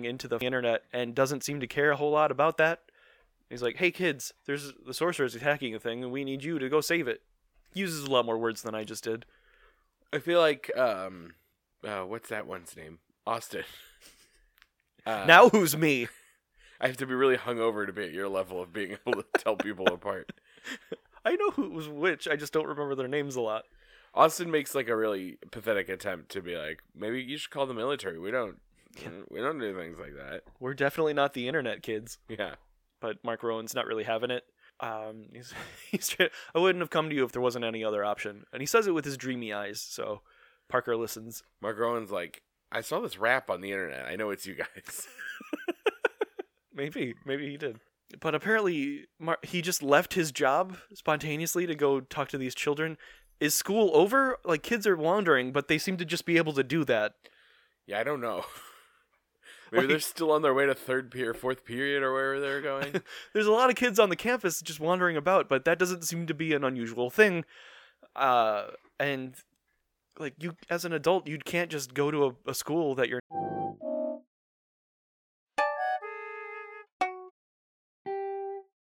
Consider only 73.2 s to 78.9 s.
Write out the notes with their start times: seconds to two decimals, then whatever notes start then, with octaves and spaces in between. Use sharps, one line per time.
73.32 G#1 E3 F#3 A3 F4 G5
73.81 B3 C#4 D4 E4 C#5 D#5
75.58 D5 G#5 A5
75.76 D#5 F#5 G#6
76.01 G#4 A4
77.01 F#4
78.06 G4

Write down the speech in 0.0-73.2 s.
into the internet and doesn't seem to care a whole lot about that. He's like, "Hey kids, there's the sorcerer's attacking a thing, and we need you to go save it." Uses a lot more words than I just did. I feel like um uh what's that one's name? Austin. Uh, now who's me? I have to be really hungover to be at your level of being able to tell people apart. I know who was which. I just don't remember their names a lot. Austin makes like a really pathetic attempt to be like, maybe you should call the military. We don't we don't do things like that. We're definitely not the internet kids, Yeah. but Mark Rowan's not really having it. Um, he's, he's I wouldn't have come to you if there wasn't any other option, and he says it with his dreamy eyes. So Parker listens. Mark Rowan's like, I saw this rap on the internet. I know it's you guys. Maybe, maybe he did. But apparently, Mar- he just left his job spontaneously to go talk to these children. Is school over? Like kids are wandering, but they seem to just be able to do that. Yeah, I don't know. Maybe Like- they're still on their way to third period, fourth period, or wherever they're going. There's a lot of kids on the campus just wandering about, but that doesn't seem to be an unusual thing. Uh, and like you, as an adult, you can't just go to a, a school that you're